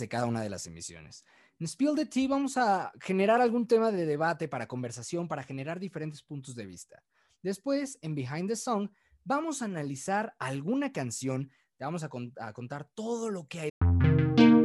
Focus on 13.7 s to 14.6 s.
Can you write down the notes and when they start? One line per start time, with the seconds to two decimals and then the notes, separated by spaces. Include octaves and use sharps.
13.81 F2
14.00 C3 D#3
14.18 D#3
14.38 A#3 D#4 A#4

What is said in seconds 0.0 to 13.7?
de cada una de las emisiones. En Spill the Tea vamos a generar algún tema de debate para conversación, para generar diferentes puntos de vista. Después, en Behind the Song, vamos a analizar alguna canción, te vamos a, contar todo lo que hay